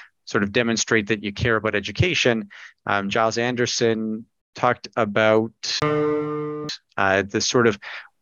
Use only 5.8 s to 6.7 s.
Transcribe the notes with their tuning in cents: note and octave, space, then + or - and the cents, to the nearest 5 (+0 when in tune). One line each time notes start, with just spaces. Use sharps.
D3 +35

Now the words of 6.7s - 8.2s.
uh, the sort of